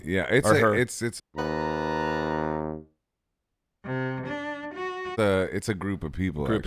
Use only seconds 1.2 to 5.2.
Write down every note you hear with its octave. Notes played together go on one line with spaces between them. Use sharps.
D#2 B4 A5 A#5
C3
D4
F#4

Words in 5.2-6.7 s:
a it's a group of people. group